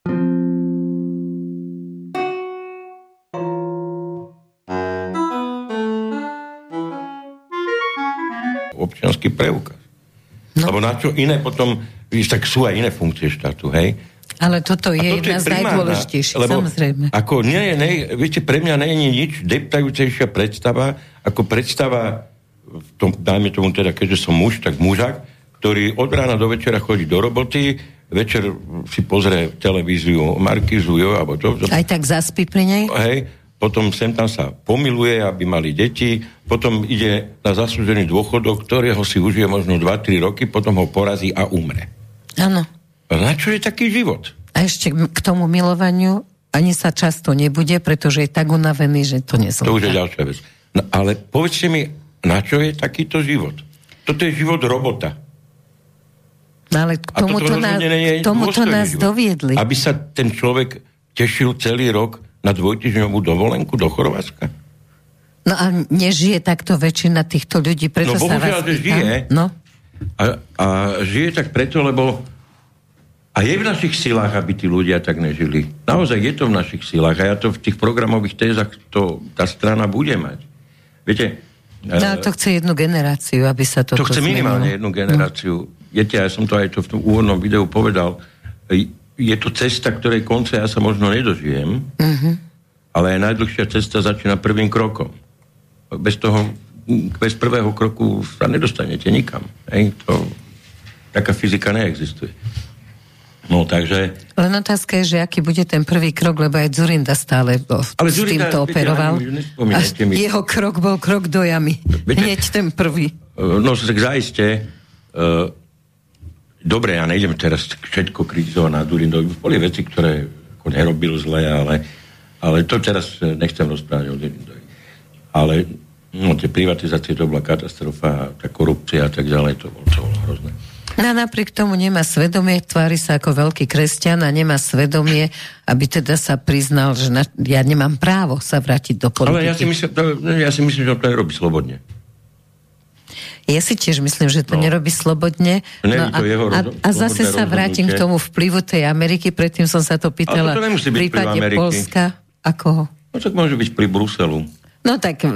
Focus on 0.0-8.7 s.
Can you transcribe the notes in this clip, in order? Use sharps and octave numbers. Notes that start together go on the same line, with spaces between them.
F3 C4
F#4
E3 F4 C#5 A#5
F#2
E4
B3
A3
D4
E3
C#4
F4
A#4
C#6
C#4
E4
A#3
B3
C#5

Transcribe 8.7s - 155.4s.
občianský preukaz. No. Lebo na čo iné potom, víš, tak sú aj iné funkcie štátu, hej? Ale toto je jedna z najdôležitejších, samozrejme. Ako nie, nie, viete, pre mňa nie je nič deptajúcejšia predstava, ako predstava, v tom, dajme tomu teda, keďže som muž, tak mužak, ktorý od rána do večera chodí do roboty, večer si pozrie televíziu Markizu, jo, alebo čo. Aj tak zaspí pri nej? Hej, potom sem tam sa pomiluje, aby mali deti, potom ide na zaslúžený dôchodok, ktorého si užije možno 2-3 roky, potom ho porazí a umre. Áno. Na čo je taký život? A ešte k tomu milovaniu ani sa často nebude, pretože je tak unavený, že to nezvládne. To už je ďalšia vec. No, ale povedzte mi, na čo je takýto život? Toto je život robota. No ale k tomuto, nás, tomuto nás doviedli. Aby sa ten človek tešil celý rok na dvojtyžňovú dovolenku do Chorvátska? No a nežije takto väčšina týchto ľudí, preto no, sa vás že žije. No. A, a žije tak preto, lebo a je v našich silách, aby tí ľudia tak nežili. Naozaj je to v našich silách a ja to v tých programových tézach to, tá strana bude mať. Viete... No, to chce jednu generáciu, aby sa to... To chce minimálne jednu generáciu. No. Viete, ja som to aj to v tom úvodnom videu povedal je to cesta, ktorej konce ja sa možno nedožijem, uh-huh. ale aj najdlhšia cesta začína prvým krokom. Bez toho, bez prvého kroku sa nedostanete nikam. Hej? To, taká fyzika neexistuje. No, takže... Len otázka je, že aký bude ten prvý krok, lebo aj Zurinda stále Ale s Zurinda, týmto operoval. A jeho krok bol krok do jamy. Viete, Hneď ten prvý. No, tak zaiste, uh, dobre, ja nejdem teraz všetko kritizovať na Durindovi. Boli veci, ktoré ako nerobil zle, ale, ale to teraz nechcem rozprávať o Durindovi. Ale no, tie privatizácie, to bola katastrofa, tá korupcia a tak ďalej, to bolo, to bolo hrozné. No napriek tomu nemá svedomie, tvári sa ako veľký kresťan a nemá svedomie, aby teda sa priznal, že na, ja nemám právo sa vrátiť do politiky. Ale ja si myslím, to, ja si myslím že to nerobí slobodne. Ja si tiež myslím, že to no. nerobí slobodne. No a, jeho a, a zase sa vrátim k tomu vplyvu tej Ameriky, predtým som sa to pýtala to v prípade Polska. Ako? No tak môže byť pri Bruselu. No tak